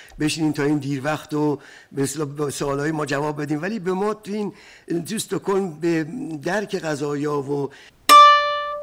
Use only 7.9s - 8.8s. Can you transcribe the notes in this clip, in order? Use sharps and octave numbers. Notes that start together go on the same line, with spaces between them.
D5